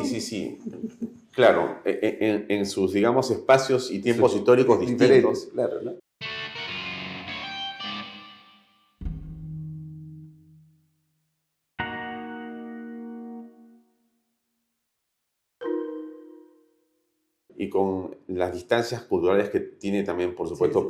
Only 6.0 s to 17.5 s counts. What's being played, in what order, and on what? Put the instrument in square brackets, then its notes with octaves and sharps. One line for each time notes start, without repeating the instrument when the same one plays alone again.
[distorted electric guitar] A3 F#4
A#4 F#5
F#2 F4
D2 C#5
G5
G#2 D5
[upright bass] F2 D#3
[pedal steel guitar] A#3 D#4 F#4 F#5 A#5
[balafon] D#4 F4 A#4 B4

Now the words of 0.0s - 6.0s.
sí, sí. Claro, en, en, sus, digamos, espacios y tiempos históricos distintos claro, ¿no?